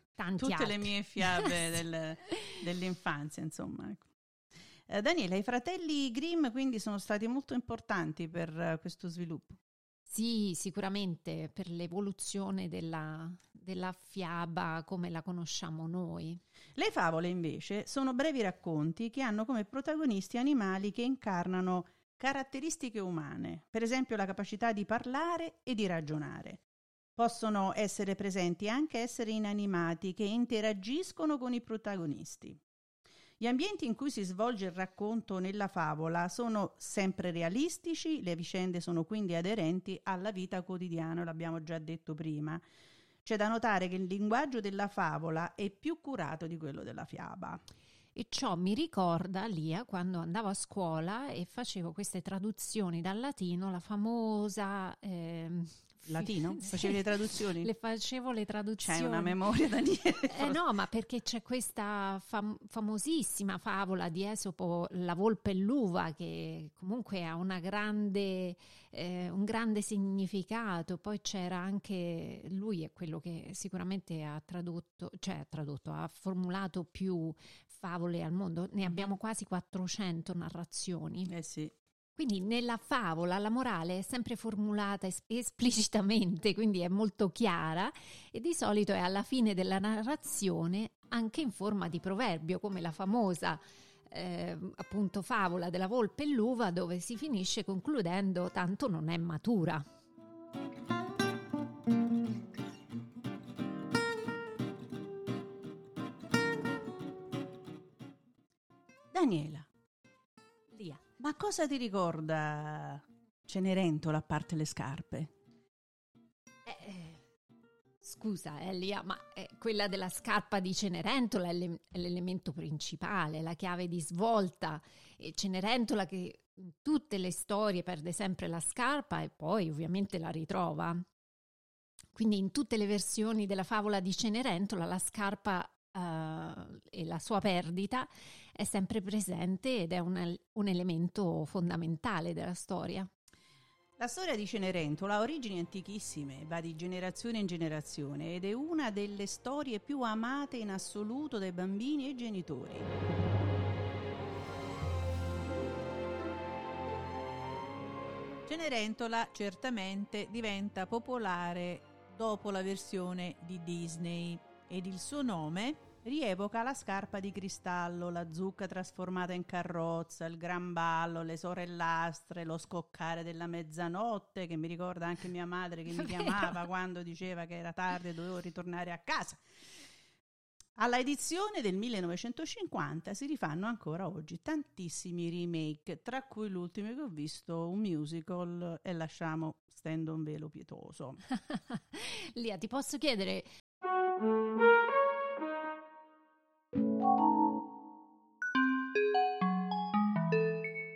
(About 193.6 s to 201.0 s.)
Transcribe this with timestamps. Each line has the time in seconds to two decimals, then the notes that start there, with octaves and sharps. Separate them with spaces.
193.82 F#4
194.19 A3
194.59 A#4
194.91 C#5
195.40 D#4
196.73 A3 C#4 B4
197.00 F#5 G5 C#6
197.18 D#4 A5 A#5
198.42 F#6
198.55 C4
198.95 G#4
199.14 F#5
199.41 F#3
199.71 G#5
199.94 G#3
200.16 E3
200.32 A4
200.64 C#7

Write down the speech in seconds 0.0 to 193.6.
tanti tutte altri. le mie fiabe del, dell'infanzia, insomma. Ecco. Eh, Daniela, i fratelli Grimm quindi sono stati molto importanti per uh, questo sviluppo. Sì, sicuramente per l'evoluzione della, della, fiaba come la conosciamo noi. Le favole invece sono brevi racconti che hanno come protagonisti animali che incarnano caratteristiche umane, per esempio la capacità di parlare e di ragionare. Possono essere presenti anche esseri inanimati che interagiscono con i protagonisti. Gli ambienti in cui si svolge il racconto nella favola sono sempre realistici, le vicende sono quindi aderenti alla vita quotidiana, l'abbiamo già detto prima. C'è da notare che il linguaggio della favola è più curato di quello della fiaba. E ciò mi ricorda, Lia, quando andavo a scuola e facevo queste traduzioni dal latino, la famosa eh, Latino? Sì. Facevi le traduzioni? Le facevo le traduzioni. C'hai una memoria, Daniele? Eh no, ma perché c'è questa fam- famosissima favola di Esopo, La volpe e l'uva, che comunque ha una grande, eh, un grande significato. Poi c'era anche, lui è quello che sicuramente ha tradotto, cioè ha tradotto, ha formulato più favole al mondo. Ne abbiamo quasi 400 narrazioni. Eh sì. Quindi nella favola la morale è sempre formulata es- esplicitamente, quindi è molto chiara e di solito è alla fine della narrazione anche in forma di proverbio, come la famosa eh, appunto favola della volpe e l'uva dove si finisce concludendo tanto non è matura. Daniela. Ma cosa ti ricorda Cenerentola a parte le scarpe? Eh, scusa Elia, ma eh, quella della scarpa di Cenerentola è, l'e- è l'elemento principale, la chiave di svolta. E Cenerentola che in tutte le storie perde sempre la scarpa e poi ovviamente la ritrova. Quindi in tutte le versioni della favola di Cenerentola la scarpa Uh, e la sua perdita è sempre presente ed è un, un, elemento fondamentale della storia. La storia di Cenerentola ha origini antichissime, va di generazione in generazione ed è una delle storie più amate in assoluto dai bambini e genitori. Cenerentola certamente diventa popolare dopo la versione di Disney ed il suo nome rievoca la scarpa di cristallo, la zucca trasformata in carrozza, il gran ballo, le sorellastre, lo scoccare della mezzanotte, che mi ricorda anche mia madre che mi chiamava quando diceva che era tardi e dovevo ritornare a casa. Alla edizione del 1950 si rifanno ancora oggi tantissimi remake, tra cui l'ultimo che ho visto, un musical, e lasciamo stendo un velo pietoso. Lia, ti posso chiedere,